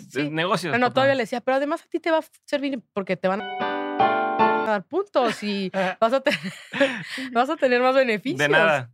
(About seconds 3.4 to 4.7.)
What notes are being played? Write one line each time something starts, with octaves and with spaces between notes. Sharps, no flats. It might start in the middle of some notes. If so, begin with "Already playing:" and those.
Already playing: G3 F#5
B3 D4 G4
A3 D4 F4 G5
A3 D4 F4 A5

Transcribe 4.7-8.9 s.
a dar puntos y vas a, tener, vas a tener más beneficios. De nada.